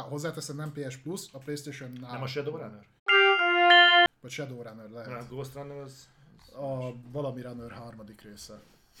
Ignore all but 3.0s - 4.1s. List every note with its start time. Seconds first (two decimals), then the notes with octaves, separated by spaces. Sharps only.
3.08 G4 F6 C7 F7
3.39 F4 F6
3.70 A6 C7 G7